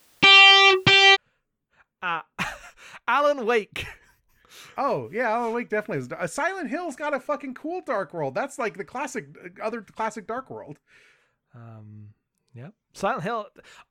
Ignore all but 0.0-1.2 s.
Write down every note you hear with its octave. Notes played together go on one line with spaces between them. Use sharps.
G4
G4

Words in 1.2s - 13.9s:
Uh, Alan Wake. Oh yeah, Alan Wake definitely is. Uh, Silent Hill's got a fucking cool Dark World. That's like the classic, uh, other classic Dark World. Um, yeah, Silent Hill.